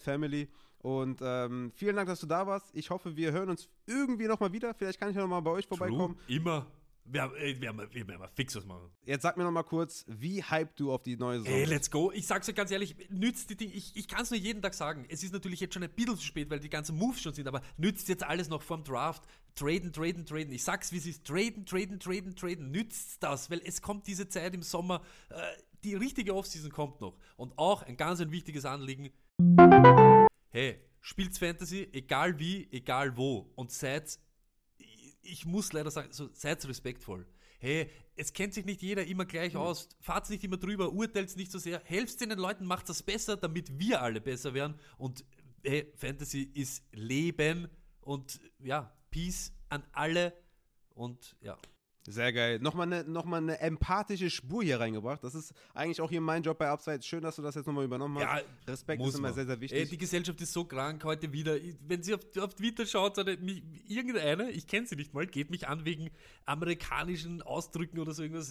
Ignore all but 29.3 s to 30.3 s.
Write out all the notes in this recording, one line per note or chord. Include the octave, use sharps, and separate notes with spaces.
F3
C4 F4 F5
G4 G5
C3
B4 B5
G3 A4 A5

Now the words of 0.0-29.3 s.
Family. Und ähm, vielen Dank, dass du da warst. Ich hoffe, wir hören uns irgendwie nochmal wieder. Vielleicht kann ich nochmal bei euch vorbeikommen. True, immer. Wir, ey, wir, wir werden mal fix was machen. Jetzt sag mir nochmal kurz, wie hyped du auf die neue Saison Ey, bist. let's go. Ich sag's dir ganz ehrlich, nützt die Dinge. Ich, ich kann es nur jeden Tag sagen. Es ist natürlich jetzt schon ein bisschen zu spät, weil die ganzen Moves schon sind, aber nützt jetzt alles noch vorm Draft. Traden, traden, traden. Ich sag's, wie es ist. Traden, traden, traden, traden. Nützt das, weil es kommt diese Zeit im Sommer. Äh, die richtige Offseason kommt noch. Und auch ein ganz ein wichtiges Anliegen.